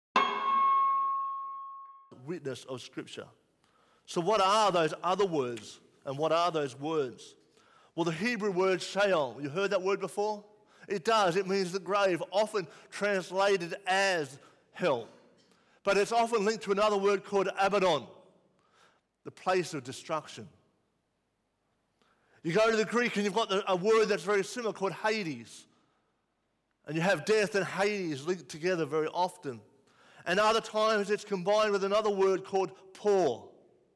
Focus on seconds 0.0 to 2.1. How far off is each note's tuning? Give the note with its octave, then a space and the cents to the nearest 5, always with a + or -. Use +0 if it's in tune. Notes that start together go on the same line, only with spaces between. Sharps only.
C#6 -30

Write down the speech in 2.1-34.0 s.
witness of Scripture. So, what are those other words? And what are those words? Well, the Hebrew word Sheol, you heard that word before? It does. It means the grave, often translated as hell. But it's often linked to another word called Abaddon, the place of destruction. You go to the Greek and you've got a word that's very similar called Hades. And you have death and Hades linked together very often. And other times it's combined with another word called pur.